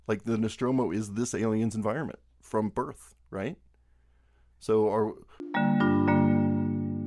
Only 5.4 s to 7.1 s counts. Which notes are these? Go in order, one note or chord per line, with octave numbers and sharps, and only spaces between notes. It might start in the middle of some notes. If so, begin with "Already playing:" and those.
Already playing: D4 F4
D3 G3 A#3
G2 D4 F4
D3 G3 A#3